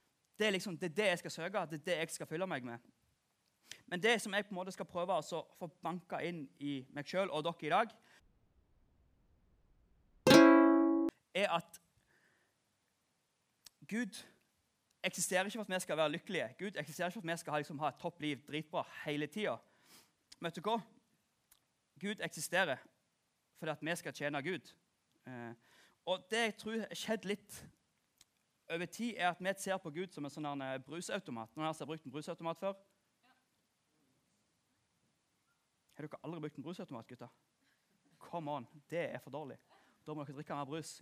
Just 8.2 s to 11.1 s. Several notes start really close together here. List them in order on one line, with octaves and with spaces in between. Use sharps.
C5 C#4 E4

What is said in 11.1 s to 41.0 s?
er at Gud eksisterer ikke for at vi skal være lykkelige. Gud eksisterer ikke for at vi skal liksom, ha et topp liv dritbra hele tida. Vet du hva? Gud eksisterer fordi at vi skal tjene Gud. Eh, og det jeg tror har skjedd litt over tid, er at vi ser på Gud som en sånn brusautomat. Noen av dere har brukt en brusautomat før? Har dere aldri brukt en brusautomat, gutter? Come on, Det er for dårlig. Da må dere drikke mer brus.